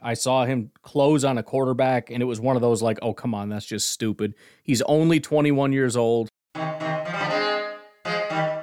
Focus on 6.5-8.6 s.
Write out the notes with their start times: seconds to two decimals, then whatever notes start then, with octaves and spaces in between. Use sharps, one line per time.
6.55 C3 D#3
6.80 C3 D#3
7.05 F3
7.13 G3
7.20 D3 F3
7.30 G#3 C4
8.05 F3 G#3
8.30 D#3 G3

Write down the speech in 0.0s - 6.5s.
I saw him close on a quarterback, and it was one of those like, oh, come on, that's just stupid. He's only 21 years old,